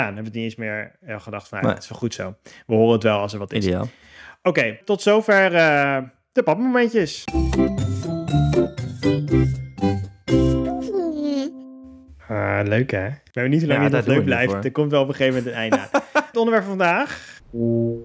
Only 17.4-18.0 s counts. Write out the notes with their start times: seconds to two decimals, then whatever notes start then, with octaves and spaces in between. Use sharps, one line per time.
17.54 A#2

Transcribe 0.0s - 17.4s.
Hebben we het niet eens meer gedacht van, Nee. het is wel goed zo. We horen het wel als er wat is. Ideaal. Oké, tot zover de papmomentjes. Ah, leuk hè? We hebben niet hoe lang Ja, nog doen leuk het blijft. Er komt wel op een gegeven moment een einde aan. het onderwerp van vandaag,